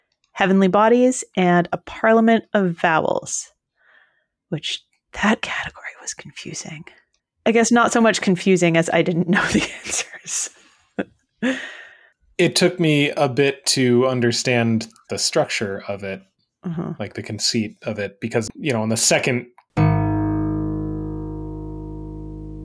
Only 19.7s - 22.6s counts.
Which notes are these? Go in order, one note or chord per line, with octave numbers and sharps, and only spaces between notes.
G#1 C#7